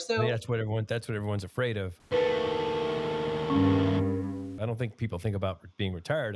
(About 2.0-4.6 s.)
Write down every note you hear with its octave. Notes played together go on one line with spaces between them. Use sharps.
D#2 A3 A#4 B4
G2 C#4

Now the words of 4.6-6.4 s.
I don't think people think about being retired.